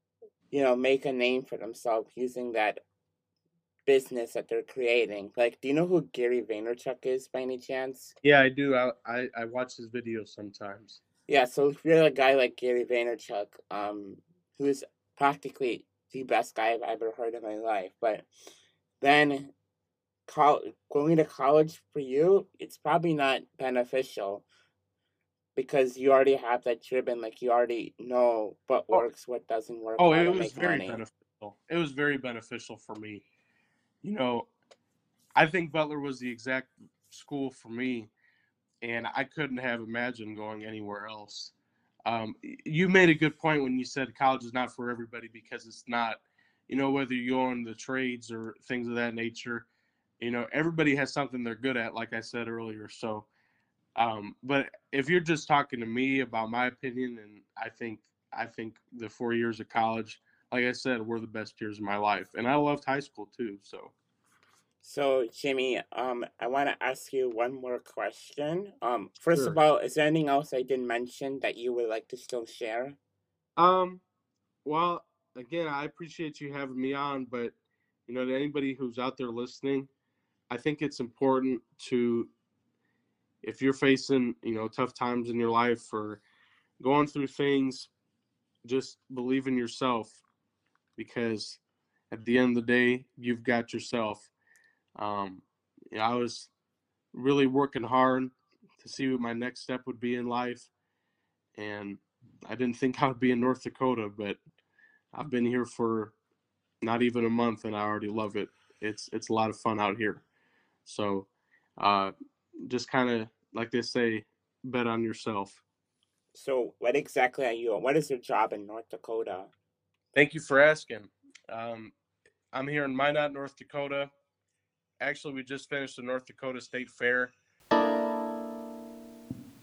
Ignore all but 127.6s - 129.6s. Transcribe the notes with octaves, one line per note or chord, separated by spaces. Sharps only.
A#3 D4 E4 A4 D5 D#5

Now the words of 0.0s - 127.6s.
you know, make a name for themselves using that business that they're creating. Like, do you know who Gary Vaynerchuk is by any chance? Yeah, I do. I I, I watch his videos sometimes. Yeah, so if you're a guy like Gary Vaynerchuk, um, who's practically the best guy I've ever heard in my life, but then col- going to college for you, it's probably not beneficial because you already have that driven, like you already know what Oh. works, what doesn't work, Oh, it was very money. beneficial. It was very beneficial for me. You know, I think Butler was the exact school for me, and I couldn't have imagined going anywhere else. Um, you made a good point when you said college is not for everybody because it's not. You know, whether you go in the trades or things of that nature, you know, everybody has something they're good at, like I said earlier. So, um, but if you're just talking to me about my opinion, and I think I think the four years of college, like I said, were the best years of my life, and I loved high school too. So, So, Jimmy, um, I want to ask you one more question. Um, first Sure. of all, is there anything else I didn't mention that you would like to still share? um, well, again, I appreciate you having me on, but you know, to anybody who's out there listening, I think it's important to, if you're facing you know tough times in your life or going through things, just believe in yourself, because at the end of the day, you've got yourself. Um, you know, I was really working hard to see what my next step would be in life, and I didn't think I would be in North Dakota, but I've been here for not even a month, and I already love it. It's it's a lot of fun out here. So, uh, just kind of like they say, bet on yourself. So, what exactly are you? What is your job in North Dakota? Thank you for asking. Um, I'm here in Minot, North Dakota. Actually, we just finished the North Dakota State Fair.